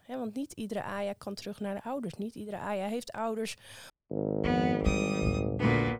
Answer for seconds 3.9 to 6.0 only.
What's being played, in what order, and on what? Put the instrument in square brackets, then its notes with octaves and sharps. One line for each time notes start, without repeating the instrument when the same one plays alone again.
[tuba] G#1
[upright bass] F2 [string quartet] B3
[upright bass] E2 D3 [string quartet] G3 D#6
[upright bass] A#1 D#2
[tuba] D2 [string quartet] A#2 B3